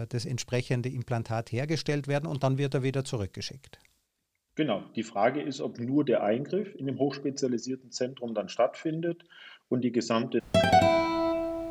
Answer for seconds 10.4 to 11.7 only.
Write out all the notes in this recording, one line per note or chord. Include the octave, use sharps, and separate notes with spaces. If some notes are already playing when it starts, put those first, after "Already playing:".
E5
G5
F#5
E4